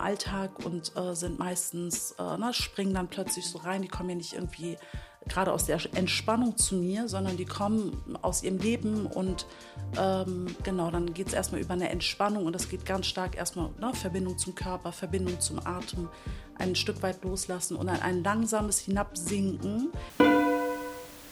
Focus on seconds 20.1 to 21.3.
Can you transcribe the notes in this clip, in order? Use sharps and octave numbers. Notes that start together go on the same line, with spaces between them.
D4 B4 F5